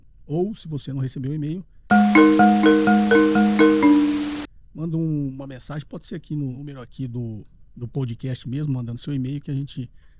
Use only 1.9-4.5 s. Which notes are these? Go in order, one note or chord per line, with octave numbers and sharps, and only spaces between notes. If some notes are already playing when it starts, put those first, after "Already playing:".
G#3
D#4 A#4
G#3
D#4 A#4
G#3
D#4 A#4
G#3
D#4 A#4
D4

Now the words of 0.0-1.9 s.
ou se você não recebeu o e-mail,